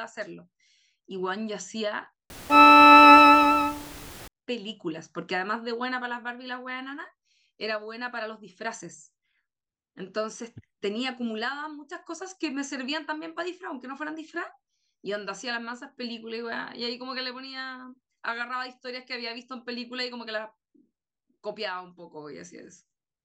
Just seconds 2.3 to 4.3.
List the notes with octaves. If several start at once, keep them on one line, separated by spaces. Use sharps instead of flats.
D4 E6